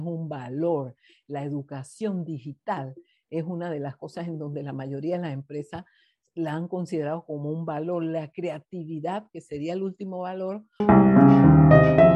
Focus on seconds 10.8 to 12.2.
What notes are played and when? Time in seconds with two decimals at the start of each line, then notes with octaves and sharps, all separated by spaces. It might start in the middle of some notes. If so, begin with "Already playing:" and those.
Already playing: G#3
10.89 C2
11.16 C#3
11.44 D#2
11.71 C3 D#5
11.98 F3 E5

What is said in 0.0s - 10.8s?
un valor. La educación digital es una de las cosas en donde la mayoría de las empresas la han considerado como un valor. La creatividad, que sería el último valor,